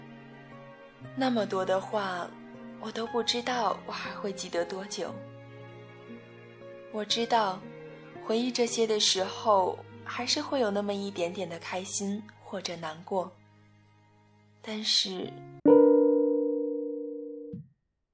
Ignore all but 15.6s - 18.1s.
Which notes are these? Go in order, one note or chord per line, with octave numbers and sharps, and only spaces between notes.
D4 A#4 B4